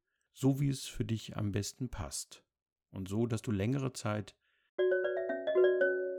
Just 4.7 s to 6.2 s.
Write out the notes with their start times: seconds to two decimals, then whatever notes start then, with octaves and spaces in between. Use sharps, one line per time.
4.78 F#4 D5
4.91 C#5
5.04 B4 D5
5.17 E5
5.29 C#4 E5
5.47 D#5
5.55 F#4 B4
5.64 D5
5.81 C#4 C#5